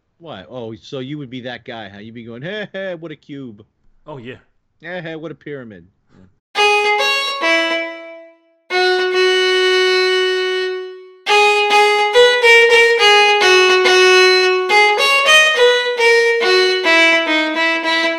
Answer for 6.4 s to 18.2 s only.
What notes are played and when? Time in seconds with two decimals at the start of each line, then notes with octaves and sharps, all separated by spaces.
6.56 G#4
6.99 C#5
7.42 E4
8.71 F#4
9.13 F#4
11.27 G#4
11.70 G#4
12.14 B4
12.42 A#4
12.70 A#4
12.99 G#4
13.41 F#4
13.85 F#4
14.70 G#4
14.99 C#5
15.27 D#5
15.56 B4
15.98 A#4
16.41 F#4
16.84 E4
17.27 D#4
17.56 E4
17.84 E4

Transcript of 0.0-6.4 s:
Why? Oh, so you would be that guy, huh? You'd be going, hey, hey, what a cube. Oh yeah, Hey, hey, what a pyramid.